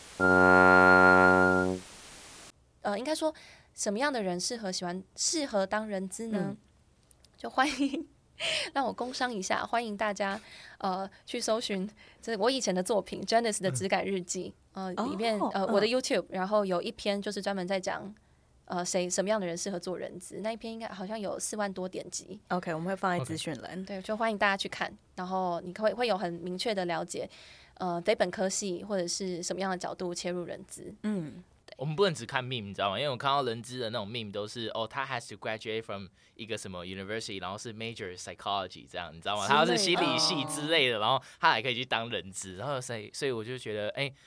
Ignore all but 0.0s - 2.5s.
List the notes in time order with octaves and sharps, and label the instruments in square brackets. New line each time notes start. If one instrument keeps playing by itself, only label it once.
[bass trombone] F#2 [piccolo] F6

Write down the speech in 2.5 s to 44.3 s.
呃，应该说什么样的人适合喜欢适合当人资呢？就欢迎让我工商一下，欢迎大家呃去搜寻 这我以前的作品《Janice 的质感日记》呃里面呃我的 YouTube，然后有一篇就是专门在讲。呃，谁什么样的人适合做人资？那一篇应该好像有四万多点击。OK，我们会放在资讯栏。对，就欢迎大家去看，然后你会会有很明确的了解，呃，非本科系或者是什么样的角度切入人资。嗯。我们不能只看 meme，你知道吗？因为我看到人资的那种 meme 都是哦，他 has to graduate from 一个什么 university，然后是 major psychology 这样，你知道吗？他要是心理系之类的，然后他还可以去当人资，然后所以所以我就觉得，哎，